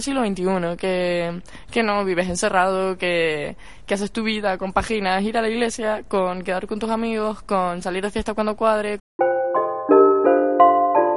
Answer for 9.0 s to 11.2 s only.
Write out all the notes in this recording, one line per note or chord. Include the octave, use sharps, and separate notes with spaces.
F4 C5 G5
A4 D#5 G5 C6
D4 G4 A#4 D#5 A5
D4 F4 A4 C5 F5
C5 F5 C6
F4 A4 D5 A5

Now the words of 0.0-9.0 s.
el siglo XXI, que, que no vives encerrado, que, que haces tu vida con páginas, ir a la iglesia, con quedar con tus amigos, con salir de fiesta cuando cuadre,